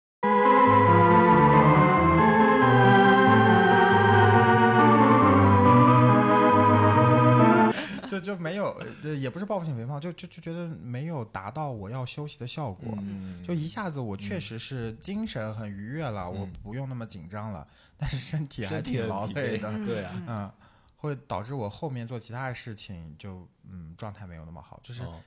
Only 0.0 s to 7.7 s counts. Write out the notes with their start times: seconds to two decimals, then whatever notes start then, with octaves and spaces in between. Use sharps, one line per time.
0.23 G#3 B4
0.45 C4
0.67 G#2
0.88 F3
1.10 A3
1.31 D2
1.53 D#3 C5
1.75 F#3
1.97 E2
2.18 A3 G#4
2.40 C4 G#4
2.62 B2 G4
2.84 G3
3.05 C4
3.27 A2
3.49 F#3
3.71 A#3
3.92 G#2
4.13 A#3 F#4
4.35 A#2
4.57 A#2
4.78 A3 D4
4.95 C4 C#4
5.11 D4
5.22 G2
5.28 C#4
5.44 B3
5.65 B2 D4
5.87 B2 D#4
6.09 G#3
6.30 B3
6.52 G#2
6.74 A#3
6.95 B2
7.17 B2
7.39 A3 E4
7.50 F4